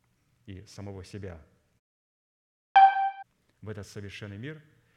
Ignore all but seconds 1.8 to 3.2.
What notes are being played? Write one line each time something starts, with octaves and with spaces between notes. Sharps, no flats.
G5